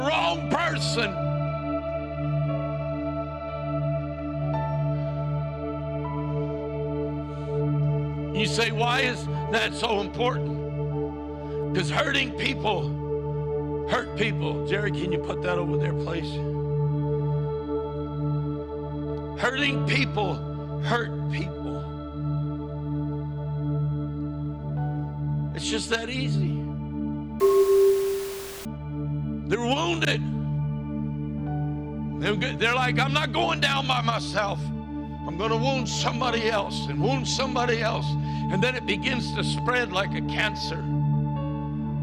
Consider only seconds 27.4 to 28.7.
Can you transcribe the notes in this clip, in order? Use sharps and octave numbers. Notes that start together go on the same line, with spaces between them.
G4